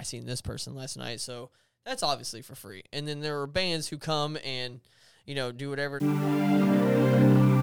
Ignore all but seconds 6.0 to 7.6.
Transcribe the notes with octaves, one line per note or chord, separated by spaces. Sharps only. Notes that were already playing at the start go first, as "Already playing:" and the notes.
Already playing: D3 G3 D4
F5
C3 G3 A#3 D4 D#5
C5
C3 G3 D4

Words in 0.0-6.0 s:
seen this person last night. So that's obviously for free. And then there are bands who come and, you know, do whatever.